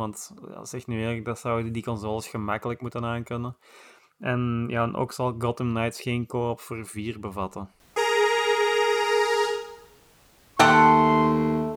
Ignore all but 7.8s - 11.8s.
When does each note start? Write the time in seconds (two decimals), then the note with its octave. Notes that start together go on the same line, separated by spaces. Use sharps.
7.96 G#4 A#4 A#5
10.59 D#2 A3 G4 A4 F#5 C6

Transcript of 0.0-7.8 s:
want ja, zeg nu eerlijk, dat zouden die consoles gemakkelijk moeten aankunnen. En ja, en ook zal Gotham Knights geen co-op voor 4 bevatten.